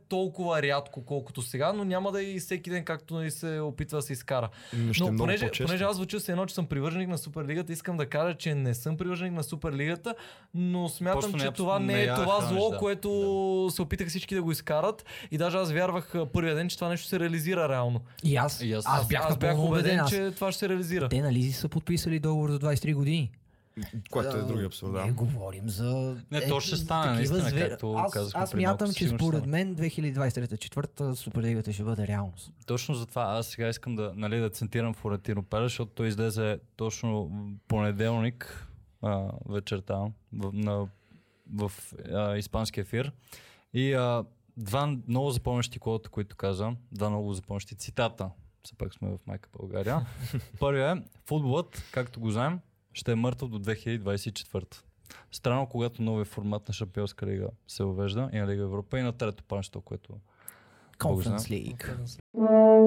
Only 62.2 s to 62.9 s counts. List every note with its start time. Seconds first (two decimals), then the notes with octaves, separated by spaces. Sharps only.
62.37 A3